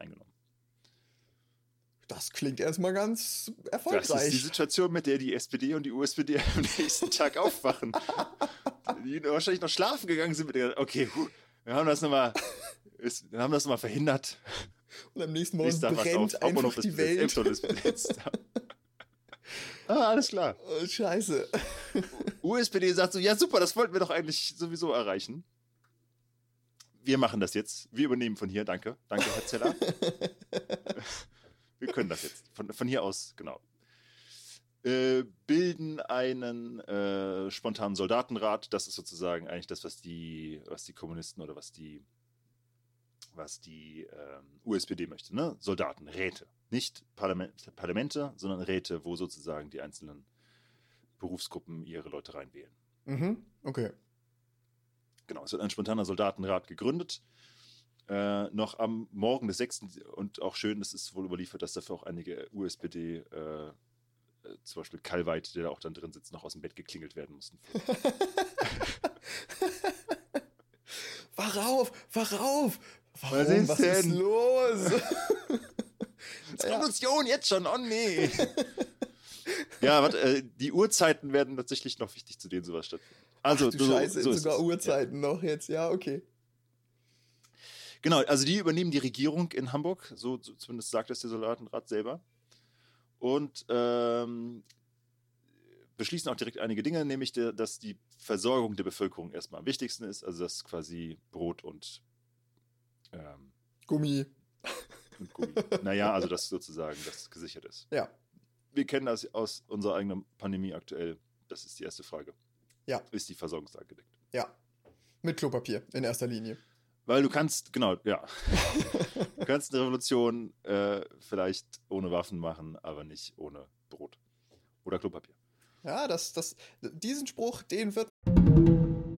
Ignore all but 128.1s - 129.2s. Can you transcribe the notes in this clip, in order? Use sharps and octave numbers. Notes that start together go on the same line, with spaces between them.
F3
C#4
D#3
E4
E3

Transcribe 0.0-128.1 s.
eingenommen. Das klingt erstmal ganz erfolgreich. Das ist die Situation, mit der die SPD und die USPD am nächsten Tag aufwachen. Die wahrscheinlich noch schlafen gegangen sind okay, wir haben das nochmal, wir haben das nochmal verhindert. Und am nächsten Morgen brennt einfach die Welt. Besetzt. ah, alles klar. Oh, scheiße. USPD sagt so, ja super, das wollten wir doch eigentlich sowieso erreichen. Wir machen das jetzt. Wir übernehmen von hier. Danke. Danke, Herr Zeller. wir können das jetzt. Von, von hier aus, genau. Äh, bilden einen äh, spontanen Soldatenrat. Das ist sozusagen eigentlich das, was die, was die Kommunisten oder was die was die ähm, USPD möchte, ne? Soldaten, Räte. Nicht Parlament, Parlamente, sondern Räte, wo sozusagen die einzelnen Berufsgruppen ihre Leute reinwählen. Mhm, okay. Genau, es wird ein spontaner Soldatenrat gegründet. Äh, noch am Morgen des 6. und auch schön, es ist wohl überliefert, dass dafür auch einige USPD, äh, äh, zum Beispiel Kalweit, der da auch dann drin sitzt, noch aus dem Bett geklingelt werden mussten. wach auf, wach auf, Warum? Was ist, Was denn? ist los? Revolution ja. jetzt schon, oh nee. ja, warte, äh, die Uhrzeiten werden tatsächlich noch wichtig, zu denen sowas stattfindet. Also, Ach, du so, Scheiße, so sogar Uhrzeiten ja. noch jetzt, ja, okay. Genau, also die übernehmen die Regierung in Hamburg, so, so zumindest sagt es der Soldatenrat selber. Und ähm, beschließen auch direkt einige Dinge, nämlich, der, dass die Versorgung der Bevölkerung erstmal am wichtigsten ist, also dass quasi Brot und ähm, Gummi. Und Gummi. naja, also dass sozusagen das gesichert ist. Ja. Wir kennen das aus unserer eigenen Pandemie aktuell. Das ist die erste Frage. Ja. Ist die Versorgungslage gedeckt? Ja. Mit Klopapier in erster Linie. Weil du kannst, genau, ja. du kannst eine Revolution äh, vielleicht ohne Waffen machen, aber nicht ohne Brot. Oder Klopapier. Ja, das, das, diesen Spruch, den wird